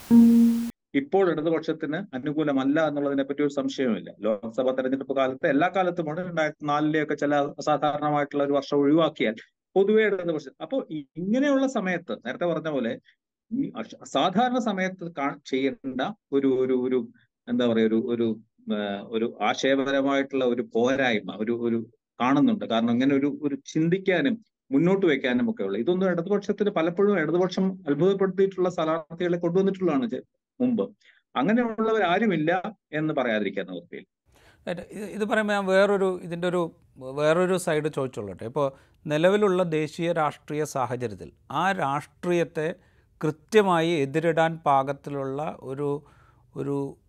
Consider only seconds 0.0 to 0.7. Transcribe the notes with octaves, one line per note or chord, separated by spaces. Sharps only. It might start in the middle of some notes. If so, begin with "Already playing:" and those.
A#3